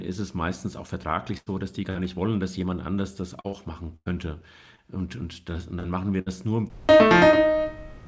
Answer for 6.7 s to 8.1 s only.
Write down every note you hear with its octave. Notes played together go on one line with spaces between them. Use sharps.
D#4
A3
F3
D#4
D#4